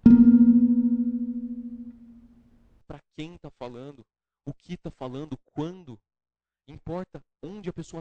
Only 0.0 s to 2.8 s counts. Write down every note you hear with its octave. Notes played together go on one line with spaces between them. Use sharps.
A#3 B3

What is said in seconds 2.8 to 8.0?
para quem está falando, o que está falando, quando. Importa onde a pessoa